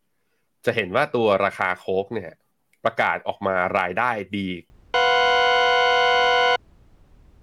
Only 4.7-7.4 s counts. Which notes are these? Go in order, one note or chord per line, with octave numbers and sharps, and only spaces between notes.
B4 F5 F#5 C6 F#6